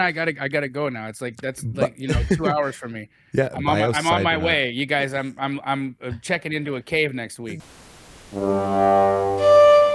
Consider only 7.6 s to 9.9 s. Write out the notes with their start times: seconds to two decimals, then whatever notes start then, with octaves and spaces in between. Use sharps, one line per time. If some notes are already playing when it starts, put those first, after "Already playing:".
8.34 G2
9.40 D5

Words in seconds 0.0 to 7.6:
I gotta I gotta go now. It's like that's like you know two hours for me. Yeah, I'm on my, I'm on my way. You guys, I'm I'm I'm uh, checking into a cave next week.